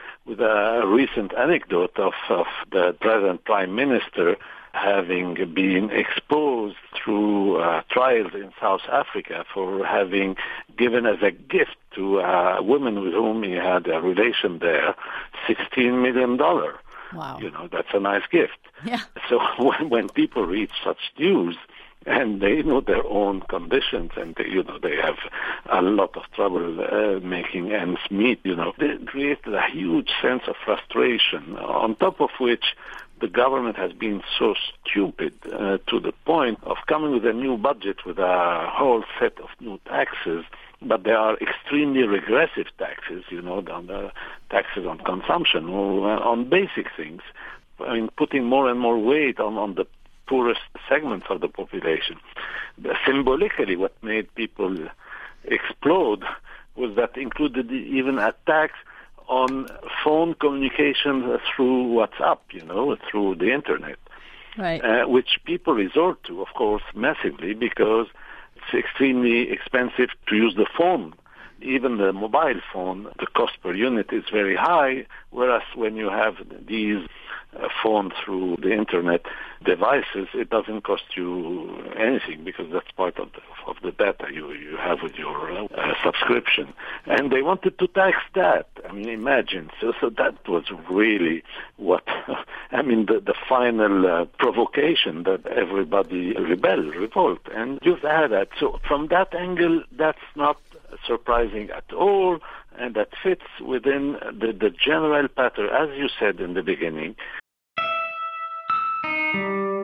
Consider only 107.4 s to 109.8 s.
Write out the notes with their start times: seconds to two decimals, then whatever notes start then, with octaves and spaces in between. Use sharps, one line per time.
107.78 E5
108.70 E6
109.04 D#4
109.34 G3